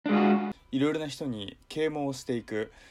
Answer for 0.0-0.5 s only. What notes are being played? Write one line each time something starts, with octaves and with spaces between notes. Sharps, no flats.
G#3 D4 F4 F#4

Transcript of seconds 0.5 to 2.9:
いろいろな人に啓蒙をしていく、